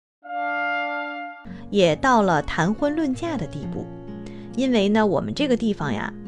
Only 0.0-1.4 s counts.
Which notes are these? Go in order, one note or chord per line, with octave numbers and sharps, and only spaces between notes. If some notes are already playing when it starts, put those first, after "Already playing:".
D4 F5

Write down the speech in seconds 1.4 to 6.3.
也到了谈婚论嫁的地步。因为呢，我们这个地方呀